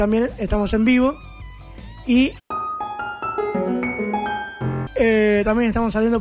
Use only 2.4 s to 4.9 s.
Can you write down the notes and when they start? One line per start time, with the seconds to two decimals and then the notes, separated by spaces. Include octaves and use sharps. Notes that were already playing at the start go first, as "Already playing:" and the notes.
2.50 D#6
2.80 G#5
2.99 F6
3.22 E6
3.38 G#4
3.54 F#3
3.67 B3
3.83 C#7
3.99 G#3
4.13 G#5
4.26 G6
4.61 F1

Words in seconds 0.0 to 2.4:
también estamos en vivo y